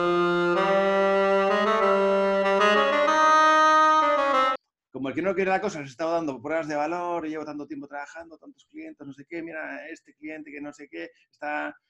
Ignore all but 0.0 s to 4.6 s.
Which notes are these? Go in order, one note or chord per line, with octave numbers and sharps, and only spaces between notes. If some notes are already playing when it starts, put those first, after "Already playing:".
Already playing: F3
G3
G#3
A3
G3
G3
G#3
C#4
D4
D#4
D4
C#4
C4